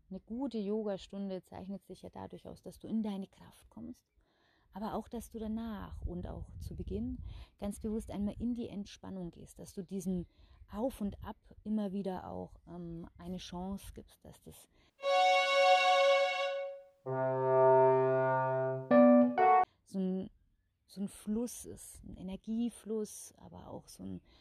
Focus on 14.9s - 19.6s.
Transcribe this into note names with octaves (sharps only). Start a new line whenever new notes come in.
C#5 F#5
C3
B3 D5
A3 A#3 F#4 F#5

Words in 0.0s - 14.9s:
Eine gute Yogastunde zeichnet sich ja dadurch aus, dass du in deine Kraft kommst, aber auch, dass du danach und auch zu Beginn ganz bewusst einmal in die Entspannung gehst, dass du diesem Auf und Ab immer wieder auch ähm, eine Chance gibst, dass das